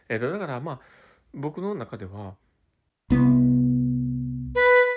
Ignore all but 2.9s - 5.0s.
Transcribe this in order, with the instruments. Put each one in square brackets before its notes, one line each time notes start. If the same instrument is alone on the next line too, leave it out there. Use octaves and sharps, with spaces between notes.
[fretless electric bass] C2 B3
[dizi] B4